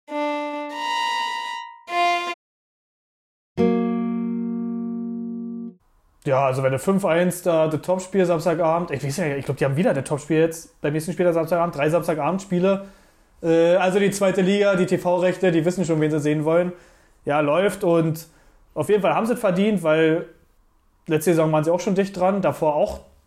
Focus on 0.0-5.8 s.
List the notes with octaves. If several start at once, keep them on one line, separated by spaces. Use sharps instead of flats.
D4
A#5 B5
F4 F5
F#3 A#3